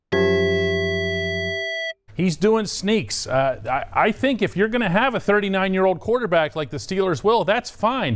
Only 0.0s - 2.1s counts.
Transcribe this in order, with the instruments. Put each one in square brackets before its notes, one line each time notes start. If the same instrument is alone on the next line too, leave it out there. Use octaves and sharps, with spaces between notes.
[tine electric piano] F#2 F3 G#6 [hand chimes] G4 [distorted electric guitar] E5